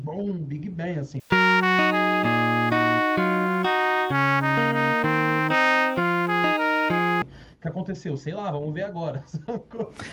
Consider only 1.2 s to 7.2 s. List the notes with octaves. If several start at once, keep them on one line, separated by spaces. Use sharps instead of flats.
F#3 A#4
F#4
D#4
G#4
A#2 G#4
D#4 F#4
F#3 F4
D#4 F#4
C#3 C#4
D#4
A#3
D#4
D#3 C4
C4 D#4
F3 F4
G#4
D#4
A#4
F3 G#4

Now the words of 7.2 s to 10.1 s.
O que aconteceu? Sei lá, vamos ver agora. sacou?